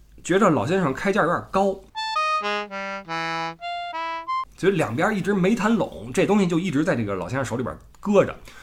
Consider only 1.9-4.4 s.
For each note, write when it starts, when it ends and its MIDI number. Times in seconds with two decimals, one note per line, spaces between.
1.97 2.11 81
2.15 2.38 75
2.43 2.61 56
2.69 2.97 55
3.07 3.48 52
3.62 3.88 77
3.93 4.19 64
4.28 4.41 84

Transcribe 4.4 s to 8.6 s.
所以两边一直没谈拢，这东西就一直在这个老先生手里边搁着。